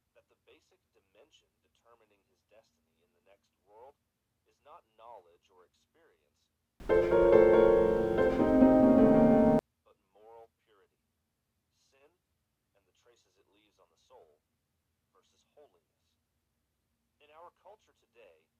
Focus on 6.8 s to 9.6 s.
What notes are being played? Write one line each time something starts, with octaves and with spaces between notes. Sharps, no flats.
F3 A4 C5
F3 A#4 C#5
C#5
A2 A4 C5
A2 A#4 C#5
F3
A2
C3 A4 C5
C3 C4 D#4
C3 C4 D#4
C3 A#3 C#4
A3 C4
D#3
A#3
D#3
A3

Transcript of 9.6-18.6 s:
but moral purity, sin, and the traces it leaves on the soul, versus holiness. In our culture today,